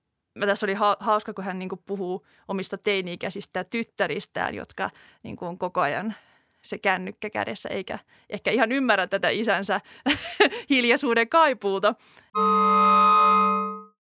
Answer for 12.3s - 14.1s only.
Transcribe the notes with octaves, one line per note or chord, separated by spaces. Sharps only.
G3 A4 C6 D#6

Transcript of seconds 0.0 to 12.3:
tässä oli hauska, kun hän niin kuin puhuu omista teini-ikäisistä tyttäristään, jotka niin kuin on koko ajan se kännykkä kädessä, eikä ehkä ihan ymmärrä tätä isänsä hiljaisuuden kaipuuta.